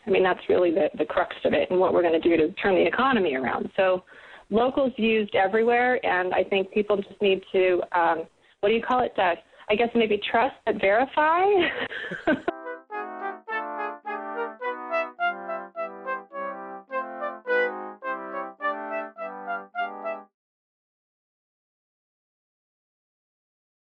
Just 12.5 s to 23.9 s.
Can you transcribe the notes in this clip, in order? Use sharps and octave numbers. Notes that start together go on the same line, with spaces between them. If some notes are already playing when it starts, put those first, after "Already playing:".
Already playing: C4 E4 G4
B4
A3 C4 D#4 F#4 G#4
G4
A3 D4 F4 A4
G#4
A3 D4 G4 G#4
A#4
B3 D#4 F#4 B4
E5
G3 C4 F4 F5
E5
G3 B3 E4 G4 E5
C5
G3 C4 E4 G4 C#5
A3 C4 F4 C5
D5
G#3 C4 D#4 F#4 B4
G3 C4 E4 G4 C5
C#5
A3 D4 G4 D5
E5
G3 B3 D4 G4 E5
F5
G#3 B3 D4 G4 F5
E5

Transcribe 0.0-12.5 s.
I mean, that's really the, the crux of it and what we're going to do to turn the economy around. So locals used everywhere, and I think people just need to, um, what do you call it? Uh, I guess maybe trust but verify.